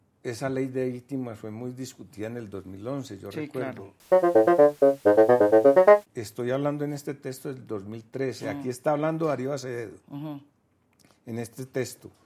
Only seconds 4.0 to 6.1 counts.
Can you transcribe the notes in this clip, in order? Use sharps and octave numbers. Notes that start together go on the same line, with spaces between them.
F#3
F3
A2
F3
D3
C#3
G#2
A2
B2
G#2
A2
C#3
F#3
G#3